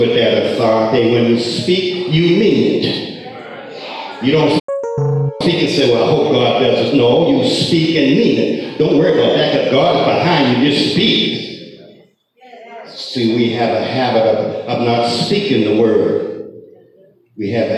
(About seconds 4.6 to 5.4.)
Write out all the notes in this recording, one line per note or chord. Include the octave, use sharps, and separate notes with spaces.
C#5
A#4
C#3 A4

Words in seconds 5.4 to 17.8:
speak and say, well, I hope God does it. No, you speak and mean it. Don't worry about that because God is behind you. Just speak. See, we have a habit of, of not speaking the word. We have a